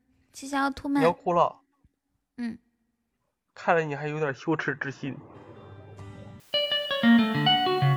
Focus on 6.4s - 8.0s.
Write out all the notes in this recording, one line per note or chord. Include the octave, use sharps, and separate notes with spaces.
D5
D5
C#5
A#3
A3
D3
F#5
F#4
C#3